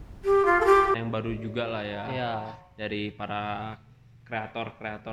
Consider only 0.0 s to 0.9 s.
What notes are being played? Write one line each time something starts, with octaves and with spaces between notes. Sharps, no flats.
G4
F4
A4
G4